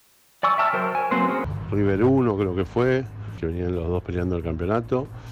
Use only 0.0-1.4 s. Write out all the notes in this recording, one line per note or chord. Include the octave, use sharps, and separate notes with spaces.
D5 G#5 C#6 E6
E5 G5 A5 E6 F6
F#3 A#4 C5
G#5
F#3 A#3 C4 B4 C5
C#4 G#4 A#4 C#5